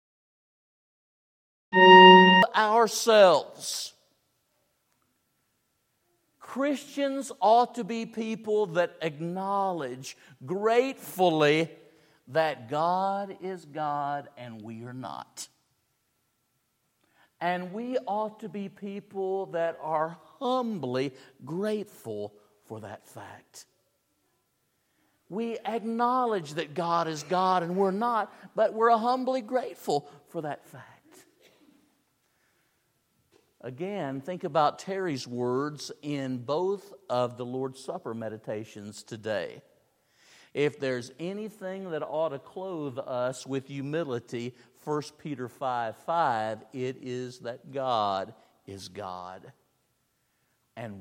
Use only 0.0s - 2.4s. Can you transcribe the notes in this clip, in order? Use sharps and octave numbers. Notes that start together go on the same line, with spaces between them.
F#3 A#5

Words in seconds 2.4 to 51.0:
ourselves. Christians ought to be people that acknowledge gratefully that God is God and we are not. And we ought to be people that are humbly grateful for that fact. We acknowledge that God is God and we're not, but we're humbly grateful for that fact. Again, think about Terry's words in both of the Lord's Supper meditations today. If there's anything that ought to clothe us with humility, 1 Peter 5 5, it is that God is God and